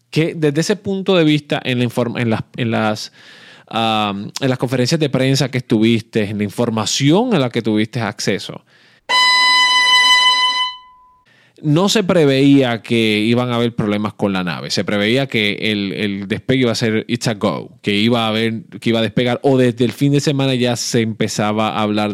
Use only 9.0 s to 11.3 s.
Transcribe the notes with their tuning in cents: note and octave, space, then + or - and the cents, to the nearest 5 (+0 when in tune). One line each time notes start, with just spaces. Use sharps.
B5 +25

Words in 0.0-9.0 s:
Que desde ese punto de vista, en, la en, las, en, las, en las conferencias de prensa que estuviste, en la información a la que tuviste acceso,